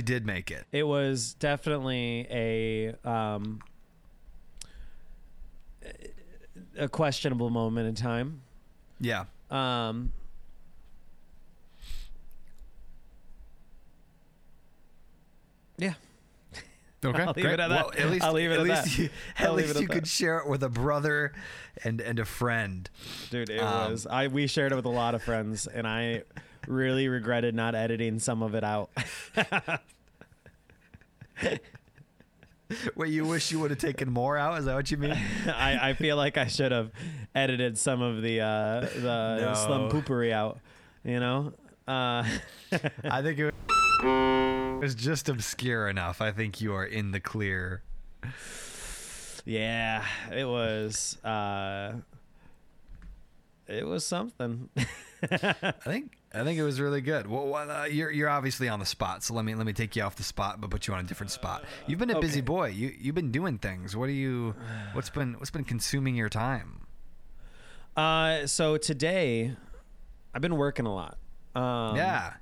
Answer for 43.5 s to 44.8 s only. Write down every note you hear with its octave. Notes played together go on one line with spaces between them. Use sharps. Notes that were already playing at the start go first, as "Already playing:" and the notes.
E6
C3